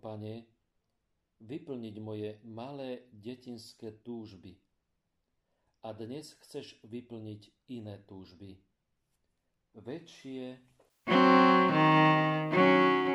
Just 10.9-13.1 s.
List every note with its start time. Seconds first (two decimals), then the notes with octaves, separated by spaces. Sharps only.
11.07 F#3 C4
11.72 D#3
12.51 F#3 C#4